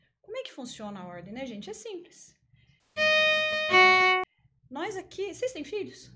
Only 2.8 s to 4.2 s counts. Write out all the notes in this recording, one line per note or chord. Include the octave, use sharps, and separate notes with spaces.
D#5
F#4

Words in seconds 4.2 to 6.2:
Nós aqui, vocês têm filhos?